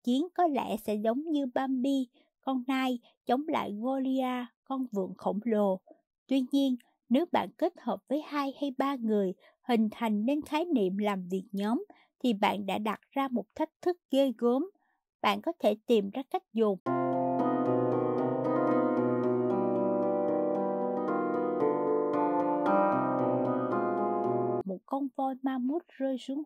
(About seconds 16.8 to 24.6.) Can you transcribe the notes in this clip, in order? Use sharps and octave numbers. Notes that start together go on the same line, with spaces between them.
C3 F4
F3
B3 D#4
B2
D#3
C3
B3 D#4
F4
B3 D#4
B2
B2
G3
G3
B3 G4
D#3
G3
B3
D#4
D#3 F4
B3
D3
D3
F3 D4
F3
G3 D#4
C3
B2
B3
G#3 F4
G#3
B2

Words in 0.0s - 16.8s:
chiến có lẽ sẽ giống như Bambi, con nai chống lại Goliath, con vượn khổng lồ. Tuy nhiên, nếu bạn kết hợp với hai hay ba người hình thành nên khái niệm làm việc nhóm thì bạn đã đặt ra một thách thức ghê gớm. Bạn có thể tìm ra cách dồn